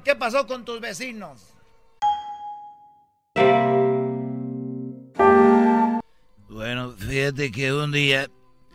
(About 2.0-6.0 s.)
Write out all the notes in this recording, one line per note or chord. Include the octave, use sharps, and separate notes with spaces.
G#5
C3 G3 A#3 E5
G#3 A#3 G4 A5